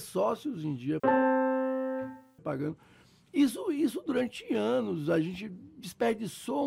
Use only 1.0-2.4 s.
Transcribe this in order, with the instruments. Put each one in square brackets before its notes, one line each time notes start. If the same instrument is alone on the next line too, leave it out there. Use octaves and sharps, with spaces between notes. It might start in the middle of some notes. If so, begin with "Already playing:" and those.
[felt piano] C4 A5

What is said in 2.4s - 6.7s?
pagando. Isso, isso durante anos. A gente desperdiçou